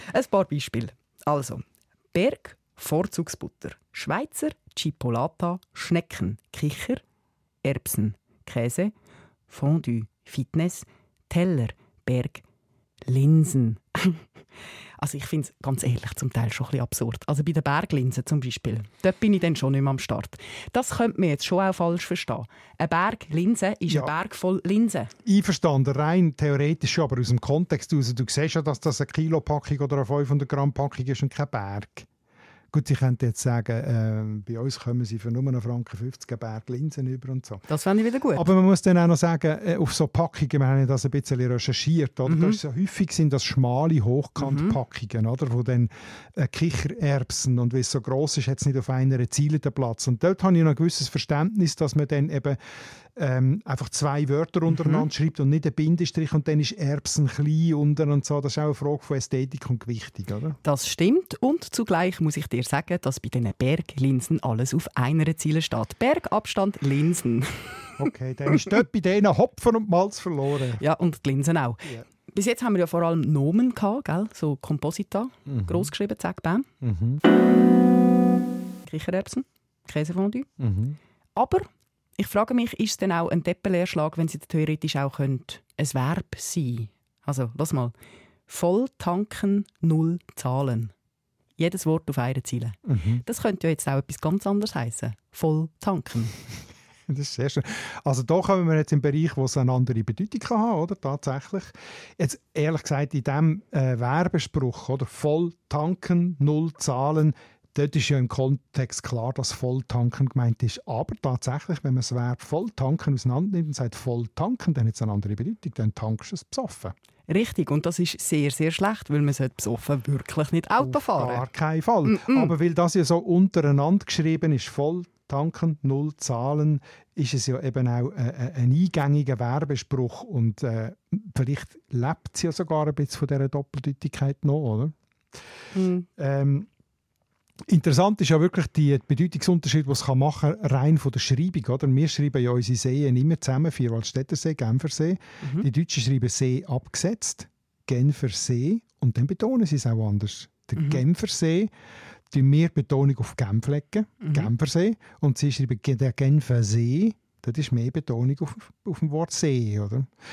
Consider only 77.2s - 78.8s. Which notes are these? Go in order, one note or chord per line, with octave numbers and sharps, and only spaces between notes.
F#3 A3 B3 C4 D4 F#4